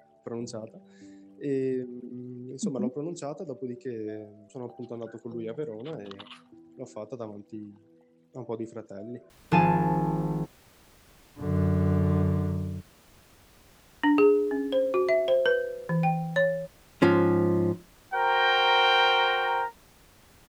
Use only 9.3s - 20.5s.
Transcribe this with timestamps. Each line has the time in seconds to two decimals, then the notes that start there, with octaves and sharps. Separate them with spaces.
9.51 G#1 F3 F4 G#5 A5
11.40 F#2 D3
14.03 D4
14.18 G#4
14.51 C#4
14.72 C5
14.94 F#4
15.09 E5
15.28 C5
15.46 B4
15.89 E3
16.03 G5
16.36 C#5
17.02 G#2 F3 C#4
18.14 F#4 A#4 C5 G5 A#5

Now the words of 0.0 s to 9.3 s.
pronunciata. E, mm, insomma l'ho pronunciata, dopodiché sono appunto andato con lui a Verona e l'ho fatta davanti a un po' di fratelli.